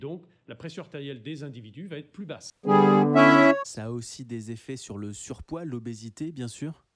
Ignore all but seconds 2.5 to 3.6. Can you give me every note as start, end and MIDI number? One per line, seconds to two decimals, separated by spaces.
2.66 3.47 50
2.66 3.02 55
2.66 3.47 59
2.66 3.02 68
3.15 3.51 61
3.15 3.51 64
3.15 3.62 73
3.15 3.51 76